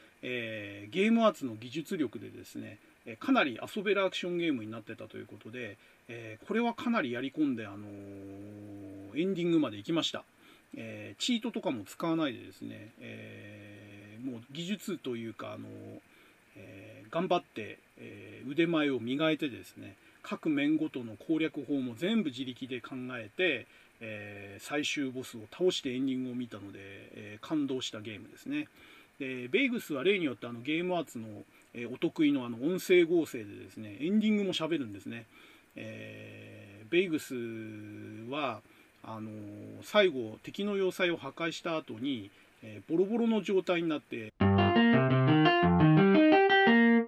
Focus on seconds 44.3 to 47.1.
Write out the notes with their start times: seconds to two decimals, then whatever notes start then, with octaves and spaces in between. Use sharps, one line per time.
44.41 G2
44.58 F4
44.76 A#3
44.93 C3
45.10 C3
45.27 D#3
45.45 F4
45.63 F2
45.80 D#3
45.97 G3
46.14 D#4
46.32 G4
46.50 G4
46.67 A#3